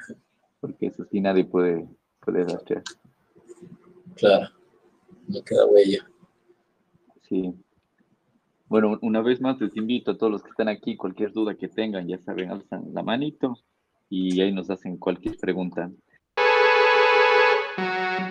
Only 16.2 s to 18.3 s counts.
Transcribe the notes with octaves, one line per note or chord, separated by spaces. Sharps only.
G#4 A4 B4 C#5
F#3